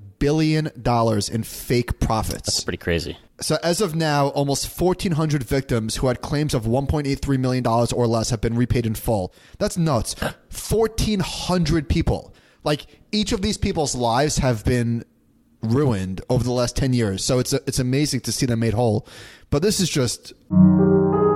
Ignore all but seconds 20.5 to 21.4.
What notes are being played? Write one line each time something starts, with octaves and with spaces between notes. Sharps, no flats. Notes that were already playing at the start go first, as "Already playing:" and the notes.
Already playing: F#2 D#3
G4
G#4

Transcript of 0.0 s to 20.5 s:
billion dollars in fake profits. That's pretty crazy. So as of now, almost 1,400 victims who had claims of 1.83 million dollars or less have been repaid in full. That's nuts. 1,400 people. Like each of these people's lives have been ruined over the last 10 years. So it's it's amazing to see them made whole. But this is just,